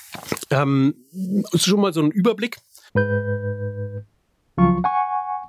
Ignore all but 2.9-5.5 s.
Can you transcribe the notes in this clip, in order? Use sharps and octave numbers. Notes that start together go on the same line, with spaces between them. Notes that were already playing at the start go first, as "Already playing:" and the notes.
G#2 B4 G6
C#2 F3 F#3 F4 C#6
F#5 G#5 C#6